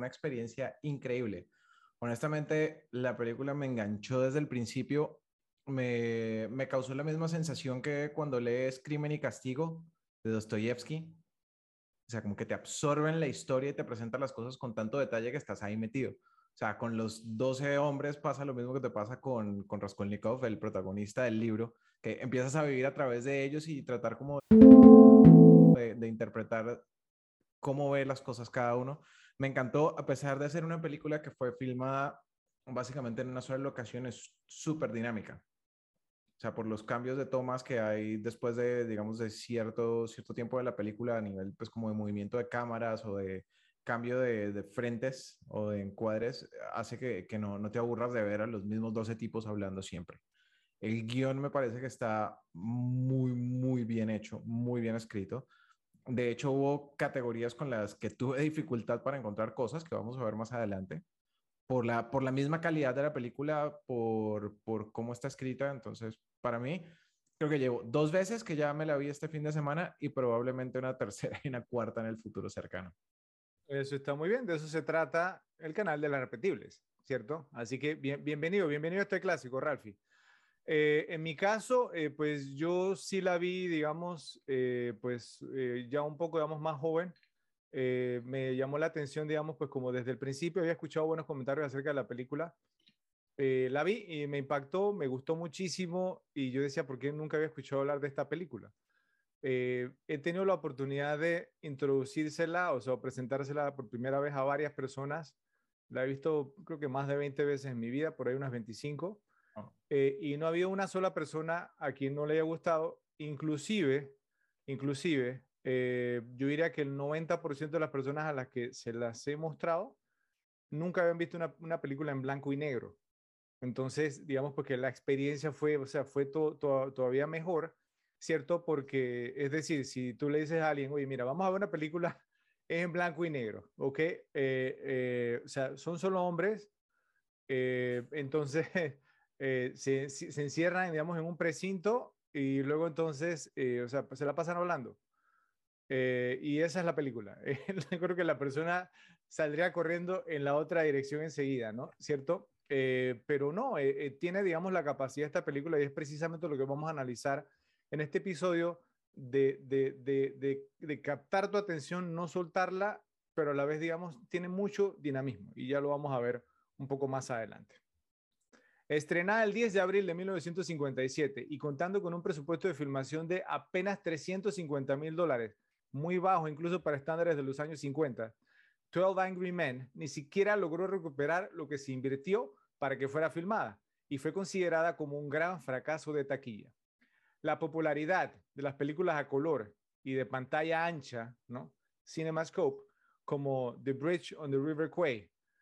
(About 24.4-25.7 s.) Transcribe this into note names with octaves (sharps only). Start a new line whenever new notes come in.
A3
C4
B3
A3
E3